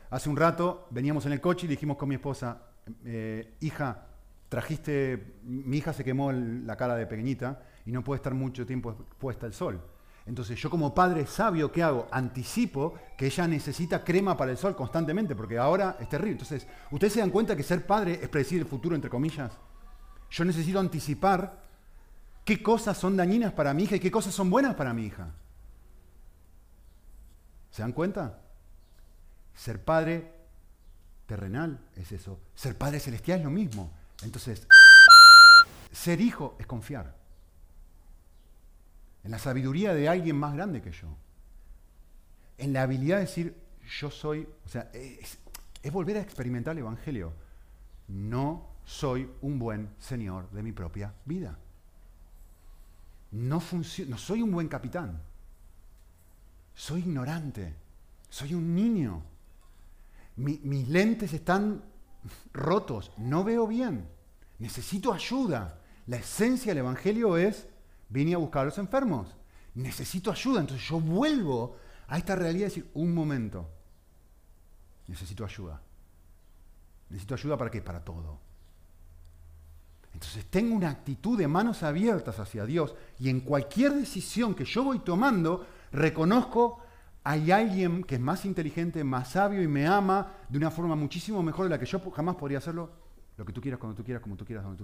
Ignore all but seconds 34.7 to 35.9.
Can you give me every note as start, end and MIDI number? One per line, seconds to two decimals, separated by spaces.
34.71 35.06 91
35.09 35.60 89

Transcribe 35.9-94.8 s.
ser hijo es confiar en la sabiduría de alguien más grande que yo. En la habilidad de decir, yo soy, o sea, es, volver a experimentar el Evangelio. No soy un buen señor de mi propia vida. No, no soy un buen capitán. Soy ignorante. Soy un niño. mis lentes están rotos, no veo bien, necesito ayuda. La esencia del Evangelio es, vine a buscar a los enfermos, necesito ayuda. Entonces yo vuelvo a esta realidad decir, un momento, necesito ayuda. Necesito ayuda para qué? Para todo. Entonces tengo una actitud de manos abiertas hacia Dios y en cualquier decisión que yo voy tomando, reconozco hay alguien que es más inteligente, más sabio y me ama de una forma muchísimo mejor de la que yo jamás podría hacerlo, lo que tú quieras, cuando tú quieras, como tú quieras, donde tú